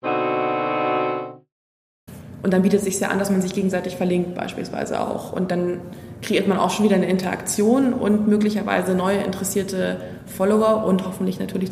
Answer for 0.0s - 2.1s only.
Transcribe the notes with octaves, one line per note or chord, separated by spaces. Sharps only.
B2 D3 C4 D#4 F#4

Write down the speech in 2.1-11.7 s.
Und dann bietet es sich ja an, dass man sich gegenseitig verlinkt beispielsweise auch. Und dann kreiert man auch schon wieder eine Interaktion und möglicherweise neue interessierte Follower und hoffentlich natürlich